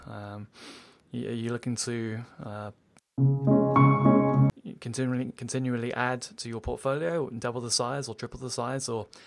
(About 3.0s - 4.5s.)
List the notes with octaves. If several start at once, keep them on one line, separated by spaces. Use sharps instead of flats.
C#3
G#3 C#4
C#3 C#6
G#3 C#4
C#3